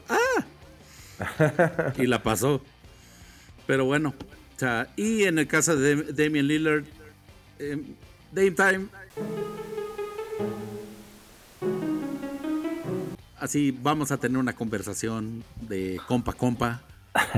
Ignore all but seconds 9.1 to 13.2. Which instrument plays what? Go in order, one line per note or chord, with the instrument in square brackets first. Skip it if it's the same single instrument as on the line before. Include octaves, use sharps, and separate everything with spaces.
[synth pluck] C#3 E3 G#3 A4
G#4
A4
G#4
G#4
A4
A2 G#3 G#4
C#3 E3 G#3 F#4
D#4
C#4
C#4
D#4
E4
C3 D#3 F#3